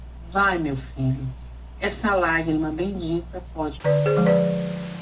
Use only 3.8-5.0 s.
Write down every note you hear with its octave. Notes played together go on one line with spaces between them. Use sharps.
D3 B4 D5
G#4 C5
F3 G#3
B4 D5